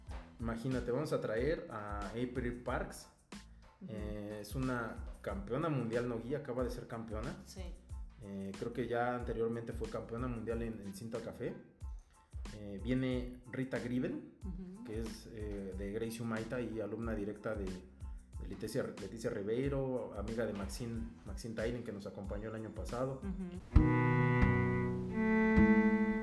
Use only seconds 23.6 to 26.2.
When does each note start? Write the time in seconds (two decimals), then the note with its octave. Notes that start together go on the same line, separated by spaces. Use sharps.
23.76 B2 D#3
24.42 F#2
25.13 A3
25.56 G#3 E4